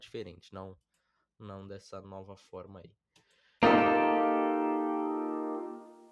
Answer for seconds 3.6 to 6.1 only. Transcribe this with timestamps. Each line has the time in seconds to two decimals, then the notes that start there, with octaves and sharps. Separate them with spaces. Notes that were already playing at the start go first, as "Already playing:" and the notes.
3.63 A#3 D#4 F4 G4 A4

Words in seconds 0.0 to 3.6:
diferente, não não dessa nova forma aí.